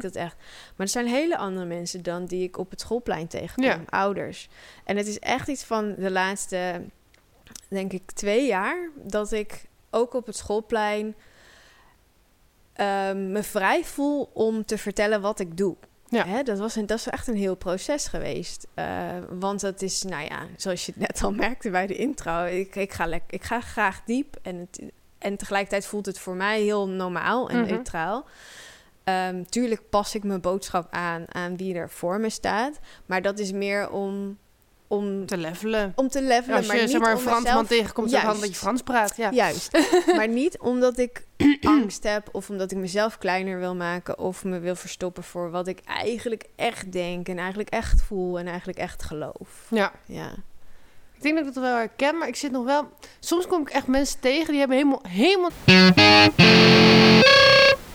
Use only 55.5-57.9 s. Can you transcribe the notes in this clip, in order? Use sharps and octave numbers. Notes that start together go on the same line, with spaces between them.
F#3
D#4 G#4
F3 A3
C5 C#5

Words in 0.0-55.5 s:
dat echt. Maar er zijn hele andere mensen dan die ik op het schoolplein tegenkom. Ja. Ouders. En het is echt iets van de laatste, denk ik, twee jaar... dat ik ook op het schoolplein ehm, me vrij voel om te vertellen wat ik doe. Ja. Hè, dat, was een, dat is echt een heel proces geweest. Eh, want dat is, nou ja, zoals je het net al merkte bij de intro... ik, ik, ga, lek, ik ga graag diep en, het, en tegelijkertijd voelt het voor mij heel normaal en Mhm. neutraal... Ehm, tuurlijk pas ik mijn boodschap aan aan wie er voor me staat. Maar dat is meer om, om, Te levelen. om te levelen. Als je maar niet zeg maar een Fransman mezelf- tegenkomt, dan dat je Frans praat. Ja. Juist. maar niet omdat ik angst heb of omdat ik mezelf kleiner wil maken of me wil verstoppen voor wat ik eigenlijk echt denk en eigenlijk echt voel en eigenlijk echt geloof. ja. Ja. Ik denk dat ik dat wel herken, maar ik zit nog wel... Soms kom ik echt mensen tegen die hebben helemaal, helemaal